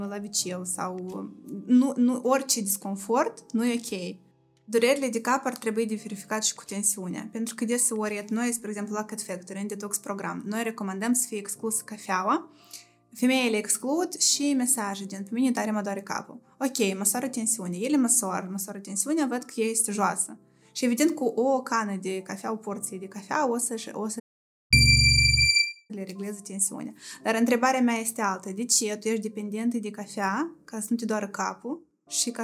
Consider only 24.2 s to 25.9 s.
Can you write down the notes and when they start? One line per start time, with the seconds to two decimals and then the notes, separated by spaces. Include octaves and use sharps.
24.73 C#2 A#2 D7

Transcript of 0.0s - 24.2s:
la viceu sau... Nu, nu, orice disconfort nu e ok. Durerile de cap ar trebui de verificat și cu tensiunea, pentru că deseori noi, spre exemplu, la Cat Factory, în Detox Program, noi recomandăm să fie exclusă cafeaua Femeile exclud și mesaje din pe mine tare mă doare capul. Ok, măsoară tensiunea. Ele măsoară, măsoară tensiunea, văd că ea este joasă. Și evident cu o cană de cafea, o porție de cafea, o să, o să